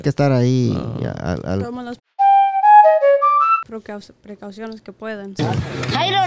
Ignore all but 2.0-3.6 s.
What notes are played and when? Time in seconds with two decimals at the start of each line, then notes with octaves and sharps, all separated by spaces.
2.19 G5
2.62 G#5
2.83 D#5
3.01 C#5
3.21 D6
3.40 E6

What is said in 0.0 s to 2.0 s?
que estar ahí. Ah. al- Toma las